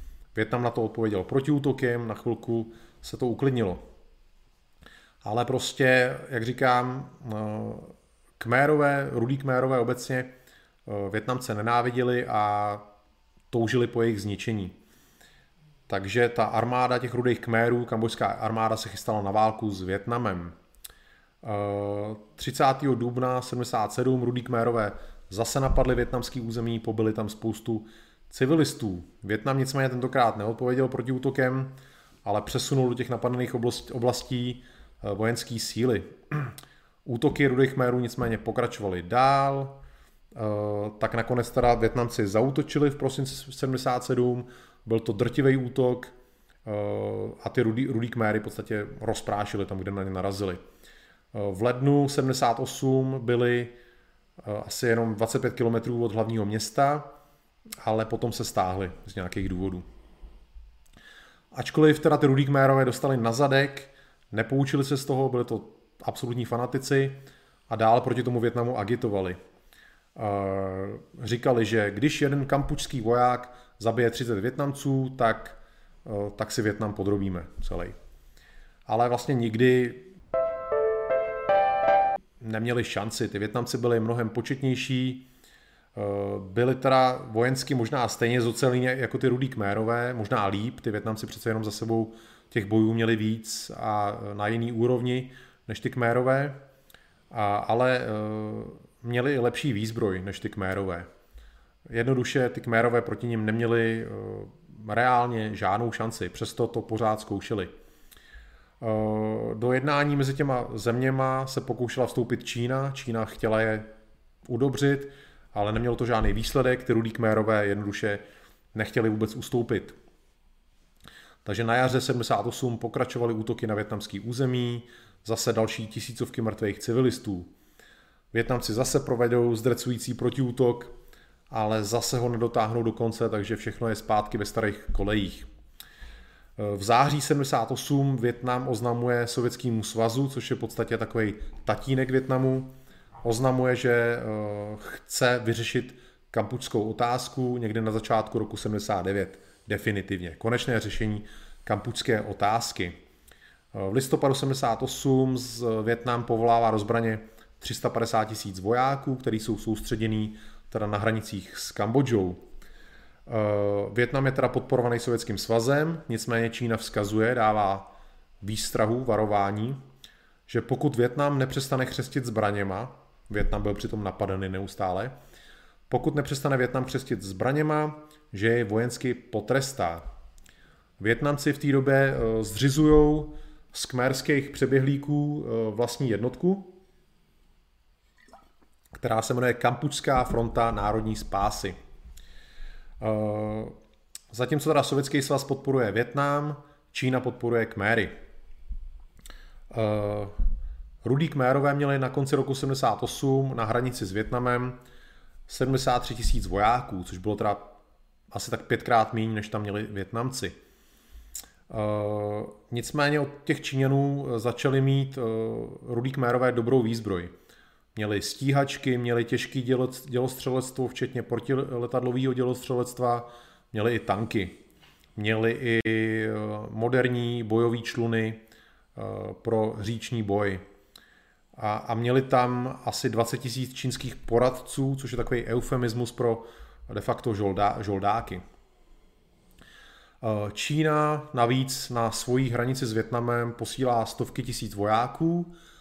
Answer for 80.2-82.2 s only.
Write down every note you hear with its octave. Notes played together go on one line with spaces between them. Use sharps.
C5 E5
A4 D5
C5 E5
D5 G5
E5
D5 G5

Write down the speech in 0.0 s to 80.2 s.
Větnam na to odpověděl protiútokem, na chvilku se to uklidnilo. Ale prostě, jak říkám, eh, kmérové, rudý kmérové obecně eh, Větnamce nenáviděli a toužili po jejich zničení. Takže ta armáda těch rudých kmérů, kambojská armáda se chystala na válku s Větnamem. 30. Eh, dubna 77 rudý kmérové zase napadli větnamský území, pobili tam spoustu civilistů. Větnam nicméně tentokrát neodpověděl proti útokem, ale přesunul do těch napadených oblastí eh, vojenské síly. Útoky rudých kmérů nicméně pokračovaly dál, eh, tak nakonec teda Větnamci zautočili v prosinci 77, byl to drtivý útok a ty rudý, rudý kméry v podstatě rozprášili tam, kde na ně narazili. V lednu 78 byli eh, asi jenom 25 km od hlavního města, ale potom se stáhli z nějakých důvodů. Ačkoliv teda ty rudý kmérové dostali na zadek, nepoučili se z toho, byli to absolutní fanatici a dál proti tomu Větnamu agitovali. Eh, říkali, že když jeden kampučský voják zabije 30 Větnamců, tak, eh, tak si Větnam podrobíme celý. Ale vlastně nikdy